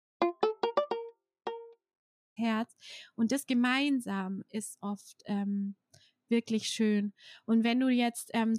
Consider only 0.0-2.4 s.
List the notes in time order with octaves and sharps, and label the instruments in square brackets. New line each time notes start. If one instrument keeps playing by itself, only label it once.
[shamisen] F4
A4
A#4
D5
A#4
A#4